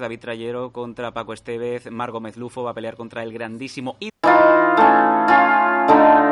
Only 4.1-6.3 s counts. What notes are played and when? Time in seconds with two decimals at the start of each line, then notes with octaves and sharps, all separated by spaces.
4.23 E3 D#4 F4
4.77 A3 C#4
5.28 C#4 F4
5.88 D3 A3 D#4